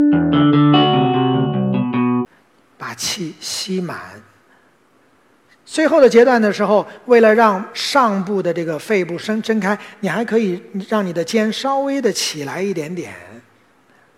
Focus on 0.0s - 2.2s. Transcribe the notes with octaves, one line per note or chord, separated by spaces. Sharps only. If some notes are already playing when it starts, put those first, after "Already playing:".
Already playing: D4
E2
D3
D3
D2 F#4
C3
C3
D2
C2
B2
B2